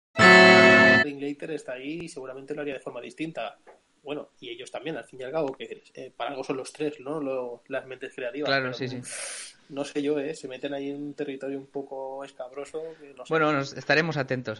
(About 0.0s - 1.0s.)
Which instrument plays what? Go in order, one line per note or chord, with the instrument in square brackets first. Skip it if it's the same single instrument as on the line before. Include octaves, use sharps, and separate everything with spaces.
[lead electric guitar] A2 C4 [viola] F#3 C#6 [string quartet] E5 [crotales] E6 A6 B6